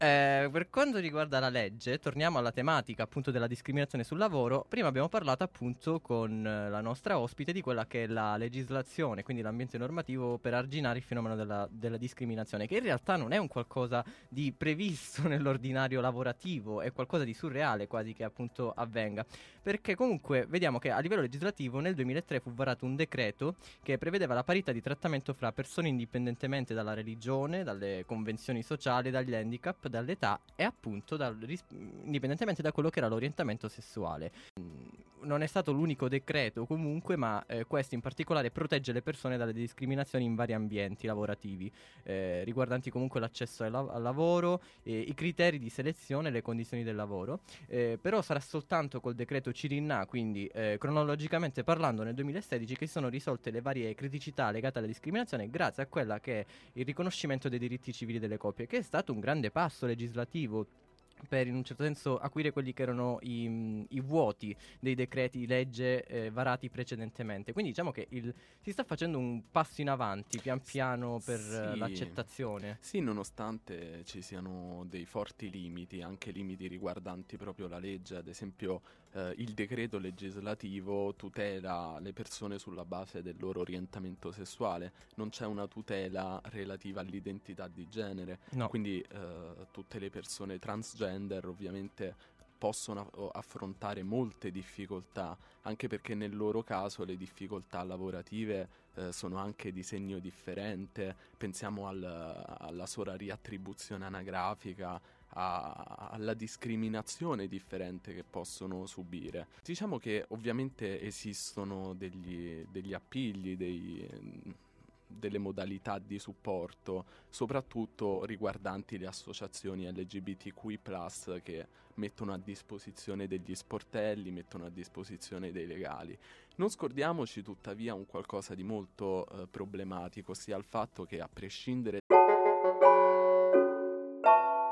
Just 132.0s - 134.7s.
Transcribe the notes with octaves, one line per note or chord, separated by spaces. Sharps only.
G#3 F#4 A4 C#5 F#5 A5
G#3
G#3
F#3
F#3 G#4 C#5 G#5 B5
C#4 F#4 A4 C#5
B4 E5 A5 C#6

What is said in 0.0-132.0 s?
Eh, per quanto riguarda la legge, torniamo alla tematica appunto della discriminazione sul lavoro. Prima abbiamo parlato appunto con eh, la nostra ospite di quella che è la legislazione, quindi l'ambiente normativo per arginare il fenomeno della, della discriminazione, che in realtà non è un qualcosa di previsto nell'ordinario lavorativo, è qualcosa di surreale quasi che appunto avvenga. Perché comunque vediamo che a livello legislativo nel 2003 fu varato un decreto che prevedeva la parità di trattamento fra persone indipendentemente dalla religione, dalle convenzioni sociali, dagli handicap, dall'età e appunto dal, indipendentemente da quello che era l'orientamento sessuale. Non è stato l'unico decreto comunque, ma eh, questo in particolare protegge le persone dalle discriminazioni in vari ambienti lavorativi, eh, riguardanti comunque l'accesso al, al lavoro, eh, i criteri di selezione e le condizioni del lavoro. Eh, però sarà soltanto col decreto Cirinna, quindi eh, cronologicamente parlando nel 2016, che sono risolte le varie criticità legate alla discriminazione grazie a quella che è il riconoscimento dei diritti civili delle coppie, che è stato un grande passo legislativo per in un certo senso acuire quelli che erano i, i vuoti dei decreti di legge eh, varati precedentemente. Quindi diciamo che il- si sta facendo un passo in avanti pian piano per eh, Sì. l'accettazione. Sì, nonostante ci siano dei forti limiti, anche limiti riguardanti proprio la legge, ad esempio eh, il decreto legislativo tutela le persone sulla base del loro orientamento sessuale, non c'è una tutela relativa all'identità di genere, No. quindi eh, tutte le persone transgender ovviamente possono affrontare molte difficoltà, anche perché nel loro caso le difficoltà lavorative eh, sono anche di segno differente, pensiamo al- alla sola riattribuzione anagrafica, a- alla discriminazione differente che possono subire. Diciamo che ovviamente esistono degli, degli appigli, dei delle modalità di supporto, soprattutto riguardanti le associazioni LGBTQI che mettono a disposizione degli sportelli, mettono a disposizione dei legali. Non scordiamoci tuttavia un qualcosa di molto eh, problematico, ossia il fatto che a prescindere